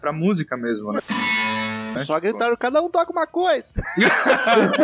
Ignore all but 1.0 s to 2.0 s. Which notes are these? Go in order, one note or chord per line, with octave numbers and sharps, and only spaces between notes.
A3 B5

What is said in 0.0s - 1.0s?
pra música mesmo, né.